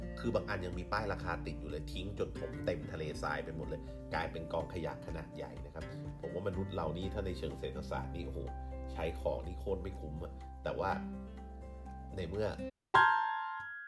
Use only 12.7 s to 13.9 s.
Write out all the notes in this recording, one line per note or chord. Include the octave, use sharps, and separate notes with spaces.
A5 A#5 C6 F6 G6 G#6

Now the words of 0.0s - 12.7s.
คือบางอันยังมีป้ายราคาติดอยู่เลยทิ้งจนถมเต็มทะเลทรายไปหมดเลยกลายเป็นกองขยะขนาดใหญ่นะครับผมว่ามนุษย์เรานี่ถ้าในเชิงเศรษฐศาสตร์นี่โอ้โหใช้ของนี่โคตรไม่คุ้มอะแต่ว่าในเมื่อ